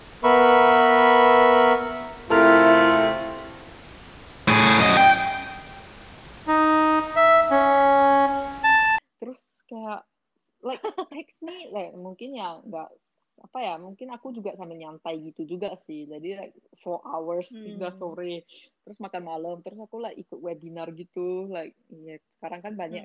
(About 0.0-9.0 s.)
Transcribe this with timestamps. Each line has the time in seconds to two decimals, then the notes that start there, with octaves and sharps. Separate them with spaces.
0.24 B3 A#4 B4 E5 B5 C#6
2.30 C3 A3 E4 F4 A4 A#4 F6
4.48 A2 G#4
4.80 F#2 D#5
4.97 G5
6.48 D#4
7.16 E5
7.51 C#4
8.64 A5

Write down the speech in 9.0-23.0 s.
Terus kayak like takes me like mungkin ya nggak apa ya mungkin aku juga sambil nyantai gitu juga sih jadi like four hours hmm. tiga sore terus makan malam terus aku lah like, ikut webinar gitu like ya sekarang kan banyak